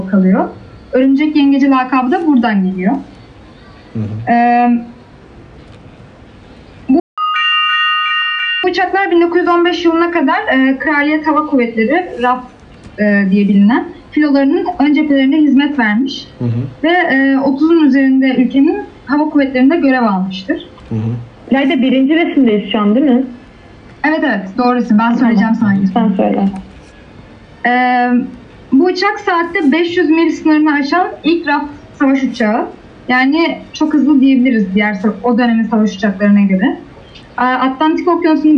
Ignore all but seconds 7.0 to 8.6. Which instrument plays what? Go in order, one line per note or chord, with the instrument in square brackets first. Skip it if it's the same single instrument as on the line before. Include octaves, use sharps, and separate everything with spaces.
[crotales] D#6
F#6 A#6 D7 F7
D#6
F#6 A#6 D7 F7
D#6
F#6 A#6 D7 F7
D#6
F#6 A#6 D7 F7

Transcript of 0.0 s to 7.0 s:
kalıyor. Örümcek yengeci lakabı da buradan geliyor. Hı hı. E, bu